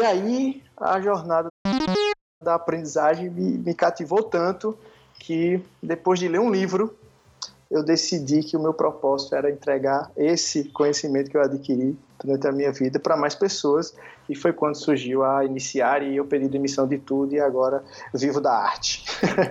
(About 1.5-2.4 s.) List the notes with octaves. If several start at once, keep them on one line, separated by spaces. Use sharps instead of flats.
G3
C4
D#4
F#3
G#4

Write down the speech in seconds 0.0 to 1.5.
aí a jornada